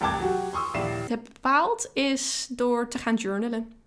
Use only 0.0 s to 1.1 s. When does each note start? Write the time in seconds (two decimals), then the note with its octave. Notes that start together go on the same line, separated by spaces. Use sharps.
0.01 F1 C2 G5 A5 D6 G#6
0.20 F#3 F#4 G4
0.53 C6 C#6 D#6 E6
0.74 D#1 A#1 E4 D5 C7 E7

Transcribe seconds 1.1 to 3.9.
heb bepaald is door te gaan journalen.